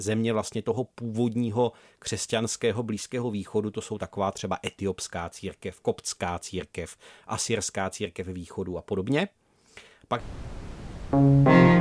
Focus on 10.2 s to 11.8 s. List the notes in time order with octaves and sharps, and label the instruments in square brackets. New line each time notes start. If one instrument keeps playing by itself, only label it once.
[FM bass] C#3
[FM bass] C3 [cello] D#3 F3